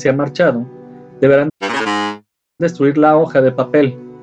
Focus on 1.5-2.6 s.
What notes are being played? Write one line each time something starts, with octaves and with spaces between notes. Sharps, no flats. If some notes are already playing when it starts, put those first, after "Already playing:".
G2
A#2
C#3
A2
G#2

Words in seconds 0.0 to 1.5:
se ha marchado, deberán